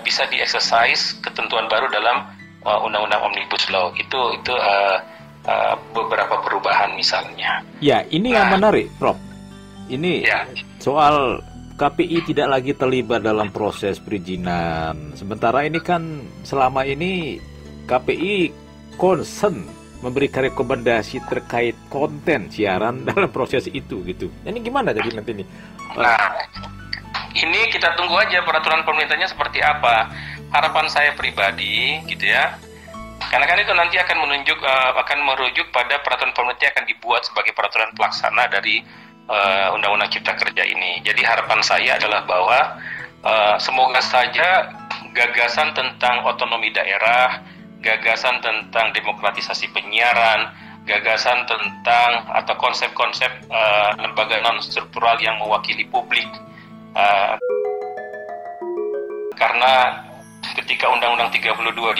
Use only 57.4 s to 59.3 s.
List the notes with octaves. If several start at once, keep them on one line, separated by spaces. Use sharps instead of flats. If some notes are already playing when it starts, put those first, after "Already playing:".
Already playing: B4
G#4
F#5
F#5
D#5
D#5
F5
F5
F4
G#4
C#5
G#4